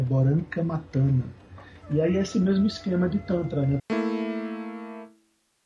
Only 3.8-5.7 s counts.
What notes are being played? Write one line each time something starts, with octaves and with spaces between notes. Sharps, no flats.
A3 A#3 E4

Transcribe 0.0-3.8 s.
Boranka Matana. E aí é esse mesmo esquema de Tantra, né?